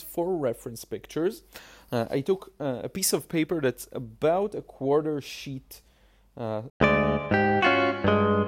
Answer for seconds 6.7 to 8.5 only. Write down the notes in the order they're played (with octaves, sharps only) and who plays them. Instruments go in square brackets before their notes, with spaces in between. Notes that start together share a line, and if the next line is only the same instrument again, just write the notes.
[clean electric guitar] D2 G#3 D5
G#2 G4
C#4 F4 F#4
G2 G#3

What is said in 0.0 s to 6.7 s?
four reference pictures. Uh, I took uh, a piece of paper that's about a quarter sheet uh,